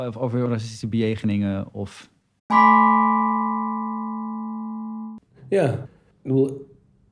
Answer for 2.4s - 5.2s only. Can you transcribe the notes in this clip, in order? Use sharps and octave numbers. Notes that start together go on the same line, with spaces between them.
A3 G#5 B5 C6 D6 B6